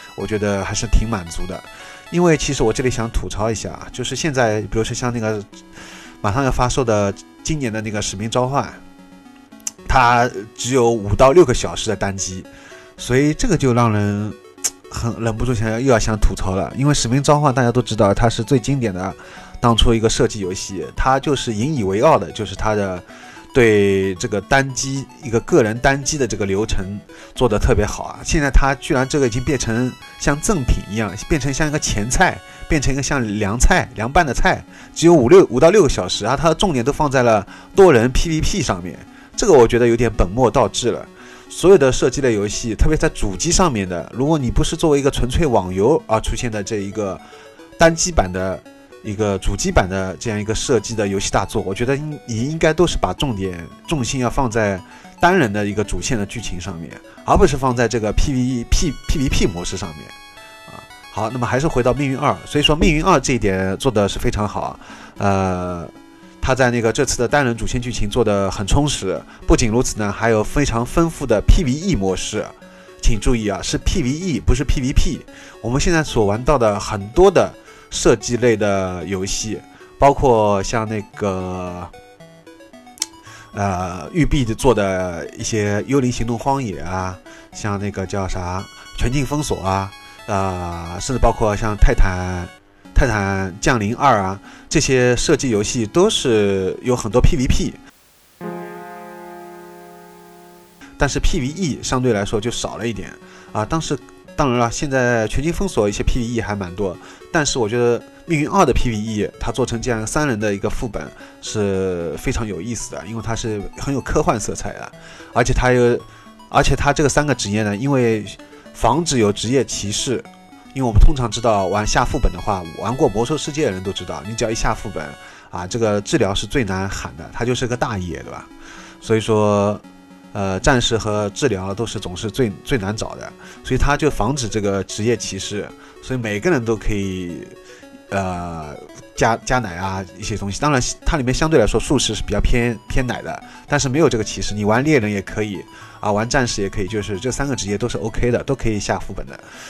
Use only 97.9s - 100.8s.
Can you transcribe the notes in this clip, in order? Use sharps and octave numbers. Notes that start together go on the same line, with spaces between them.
F3 G#3